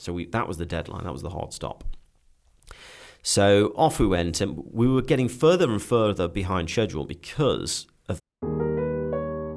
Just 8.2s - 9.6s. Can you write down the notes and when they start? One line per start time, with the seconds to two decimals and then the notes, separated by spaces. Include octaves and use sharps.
8.42 D#2 D#3 G3 G#4
8.60 A#4
8.77 B4
9.13 C#5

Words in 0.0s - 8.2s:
So we, that was the deadline. That was the hard stop. So off we went, and we were getting further and further behind schedule because of